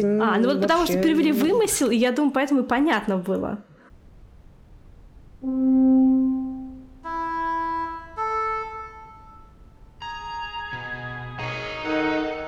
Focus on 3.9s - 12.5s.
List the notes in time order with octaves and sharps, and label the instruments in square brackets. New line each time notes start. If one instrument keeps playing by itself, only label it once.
[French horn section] C4
[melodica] E4
A4
[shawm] G#4 [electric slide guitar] A#5
[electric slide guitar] B2
[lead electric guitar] D#4 [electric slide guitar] G#4 A#4 [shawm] C#5
[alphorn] D#3 [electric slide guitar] A4 [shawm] F#5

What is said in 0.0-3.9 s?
А, ну вот потому что перевели вымысел, и я думаю, поэтому и понятно было